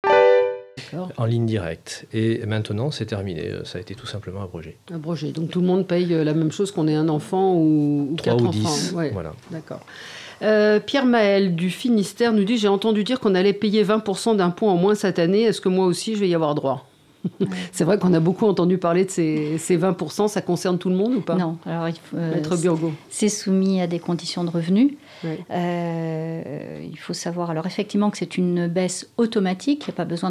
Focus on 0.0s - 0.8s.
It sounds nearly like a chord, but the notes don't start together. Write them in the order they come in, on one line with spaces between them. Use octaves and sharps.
G4 A5 D5 B4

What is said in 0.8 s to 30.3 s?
En ligne directe. Et maintenant, c'est terminé. Ça a été tout simplement abrogé. Abrogé. Donc tout le monde paye euh, la même chose qu'on ait un enfant ou, ou 3 quatre ou enfants. 10. Ouais. Voilà. D'accord. Euh, Pierre Maël du Finistère nous dit J'ai entendu dire qu'on allait payer 20% d'impôts en moins cette année. Est-ce que moi aussi je vais y avoir droit? C'est vrai qu'on a beaucoup entendu parler de ces, ces 20%. Ça concerne tout le monde ou pas? Non, alors il faut, euh, Maître Burgo. c'est soumis à des conditions de revenus. Il faut savoir alors effectivement que c'est une baisse automatique, il n'y a pas besoin